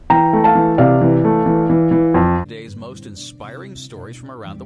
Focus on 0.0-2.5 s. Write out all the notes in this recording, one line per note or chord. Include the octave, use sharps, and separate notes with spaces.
E3 G5 A#5
A3
F5 A5
E3
C3 D5 F5
E3
A3
E3
E3
E3
F2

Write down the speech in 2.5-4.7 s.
day's most inspiring stories from around the